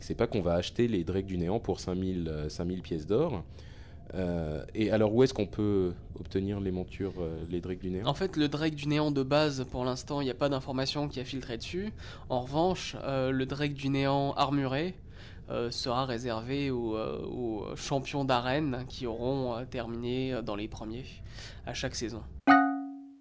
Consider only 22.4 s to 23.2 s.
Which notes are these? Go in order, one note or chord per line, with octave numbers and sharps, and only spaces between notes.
C#4 F5 F#5 D#6 F#6 A#6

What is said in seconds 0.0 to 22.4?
C'est pas qu'on va acheter les drakes du néant pour 5000, euh, 5000 pièces d'or. Euh, et alors, où est-ce qu'on peut obtenir les montures, euh, les drakes du néant? En fait, le Drake du néant de base, pour l'instant, il n'y a pas d'information qui a filtré dessus. En revanche, le Drake du néant armuré euh, sera réservé aux, euh, aux champions d'arène qui auront euh, terminé dans les premiers à chaque saison.